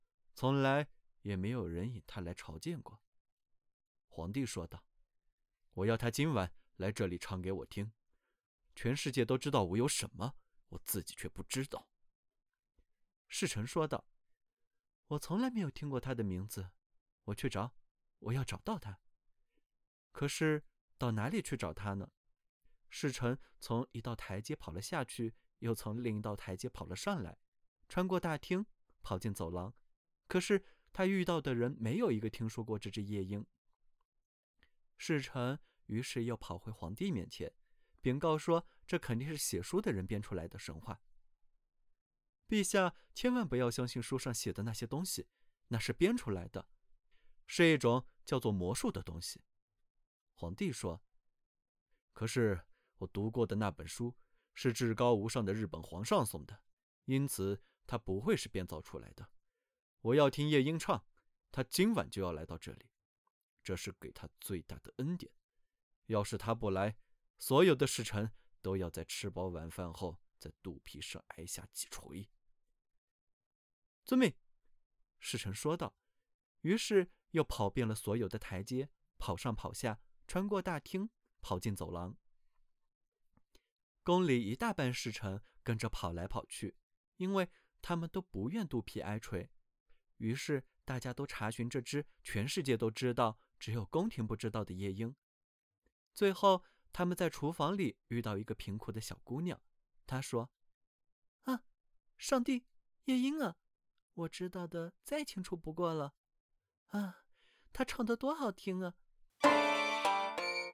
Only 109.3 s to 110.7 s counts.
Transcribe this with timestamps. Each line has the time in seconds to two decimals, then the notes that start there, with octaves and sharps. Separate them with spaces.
109.44 C#3 A3 D4 C6 D6
110.05 G3
110.38 F3 A#4 C#7 D7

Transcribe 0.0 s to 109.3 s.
从来也没有人引它来朝见过。”皇帝说道：“我要他今晚来这里唱给我听。全世界都知道我有什么，我自己却不知道。”世臣说道。我从来没有听过他的名字，我去找，我要找到他。可是到哪里去找他呢？世臣从一道台阶跑了下去，又从另一道台阶跑了上来，穿过大厅，跑进走廊。可是他遇到的人没有一个听说过这只夜莺。世臣于是又跑回皇帝面前，禀告说：“这肯定是写书的人编出来的神话。”陛下千万不要相信书上写的那些东西，那是编出来的，是一种叫做魔术的东西。”皇帝说：“可是我读过的那本书是至高无上的日本皇上送的，因此它不会是编造出来的。我要听夜莺唱，他今晚就要来到这里，这是给他最大的恩典。要是他不来，所有的侍臣都要在吃饱晚饭后，在肚皮上挨下几锤。遵命，侍臣说道。于是又跑遍了所有的台阶，跑上跑下，穿过大厅，跑进走廊。宫里一大半侍臣跟着跑来跑去，因为他们都不愿肚皮挨锤。于是大家都查询这只全世界都知道，只有宫廷不知道的夜莺。最后，他们在厨房里遇到一个贫苦的小姑娘。她说：“啊，上帝，夜莺啊，我知道的再清楚不过了。啊，她唱的多好听啊！